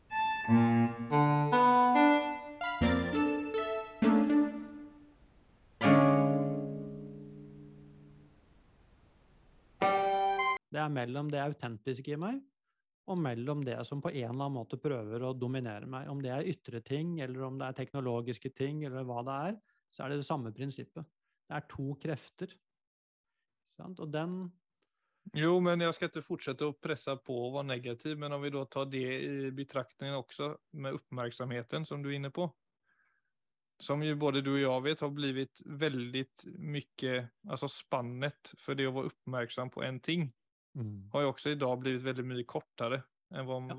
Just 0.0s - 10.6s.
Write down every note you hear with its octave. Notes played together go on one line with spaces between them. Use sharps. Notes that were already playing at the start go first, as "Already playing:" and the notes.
A5
A#2
D3
B3
D4
F5 B5
F2 A#3 C4 A#4 D5 A6
D4 A4 E7
A4 E5
A3 A#3 C#4 D4 A4
D4
D3 G#3 C#4 D5 F5 B5
G3 G5
C6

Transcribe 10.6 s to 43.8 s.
Det er mellom det autentiske i meg og mellom det som på en eller annen måte prøver å dominere meg. Om det er ytre ting, eller om det er teknologiske ting, eller hva det er, så er det det samme prinsippet. Det er to krefter. Og den Jo, men jeg skal ikke fortsette å presse på og være negativ, men om vi da tar det i betraktningen også, med oppmerksomheten som du er inne på, som jo både du og jeg vet har blitt veldig mye, altså spannet for det å være oppmerksom på en ting, mm. har også i dag blitt veldig mye kortere enn hva, ja.